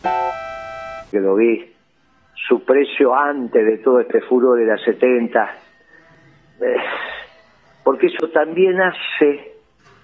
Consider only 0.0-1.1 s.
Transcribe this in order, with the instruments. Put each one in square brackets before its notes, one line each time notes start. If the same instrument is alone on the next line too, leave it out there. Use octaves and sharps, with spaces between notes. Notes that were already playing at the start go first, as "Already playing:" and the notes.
[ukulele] F#4 C5 F#5 A5 [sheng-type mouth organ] E5 G5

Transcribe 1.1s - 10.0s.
que lo vi. Su precio antes de todo este furor era 70 porque eso también hace